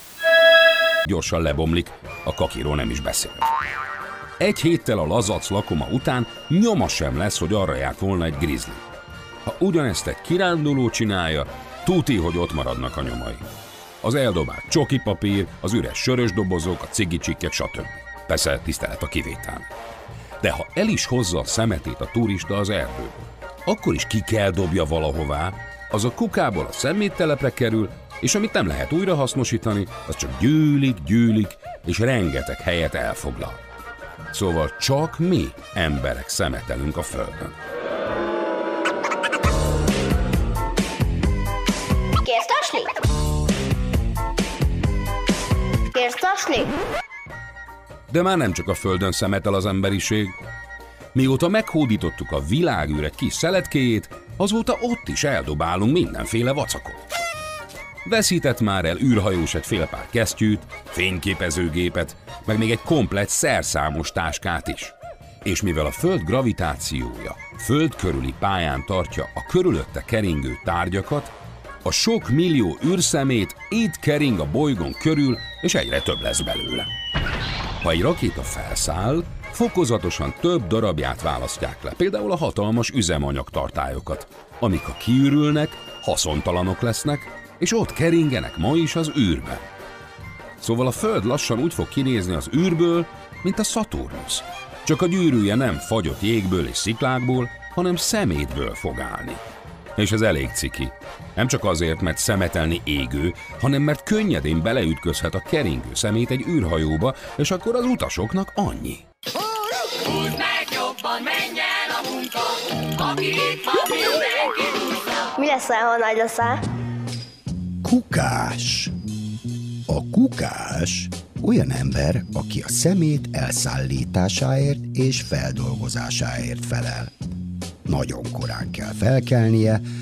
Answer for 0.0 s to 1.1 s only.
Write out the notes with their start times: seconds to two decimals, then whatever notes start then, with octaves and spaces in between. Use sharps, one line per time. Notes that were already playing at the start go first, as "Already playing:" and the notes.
0.24 E5 E6 G#6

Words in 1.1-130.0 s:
gyorsan lebomlik, a kakiról nem is beszél. Egy héttel a lazac lakoma után nyoma sem lesz, hogy arra járt volna egy grizzly. Ha ugyanezt egy kiránduló csinálja, tuti, hogy ott maradnak a nyomai. Az eldobált csoki papír, az üres sörös dobozok, a cigicsikkek, stb. Persze tisztelet a kivétel. De ha el is hozza a szemetét a turista az erdőből, akkor is ki kell dobja valahová, az a kukából a szeméttelepre kerül, és amit nem lehet újra hasznosítani, az csak gyűlik, gyűlik, és rengeteg helyet elfoglal. Szóval csak mi, emberek szemetelünk a Földön. Tasni? De már nem csak a Földön szemetel az emberiség. Mióta meghódítottuk a világűr egy kis szeletkéjét, azóta ott is eldobálunk mindenféle vacakot. Veszített már el űrhajós egy fél pár kesztyűt, fényképezőgépet, meg még egy komplett szerszámos táskát is. És mivel a Föld gravitációja Föld körüli pályán tartja a körülötte keringő tárgyakat, a sok millió űrszemét itt kering a bolygón körül, és egyre több lesz belőle. Ha egy rakéta felszáll, fokozatosan több darabját választják le, például a hatalmas üzemanyagtartályokat, amik ha kiürülnek, haszontalanok lesznek, és ott keringenek ma is az űrbe. Szóval a Föld lassan úgy fog kinézni az űrből, mint a Saturnus. Csak a gyűrűje nem fagyott jégből és sziklákból, hanem szemétből fog állni. És ez elég ciki. Nem csak azért, mert szemetelni égő, hanem mert könnyedén beleütközhet a keringő szemét egy űrhajóba, és akkor az utasoknak annyi. Húzd meg jobban, menj el a munka, aki itt van, mindenki húzza. Mi lesz, ha nagy leszel? Kukás. A kukás olyan ember, aki a szemét elszállításáért és feldolgozásáért felel. Nagyon korán kell felkelnie,